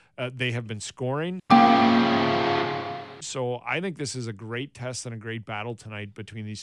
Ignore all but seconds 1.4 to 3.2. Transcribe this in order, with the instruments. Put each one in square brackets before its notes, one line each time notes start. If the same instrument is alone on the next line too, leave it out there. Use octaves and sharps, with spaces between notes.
[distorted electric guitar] C#3 F3 [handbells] A#3 G5 D6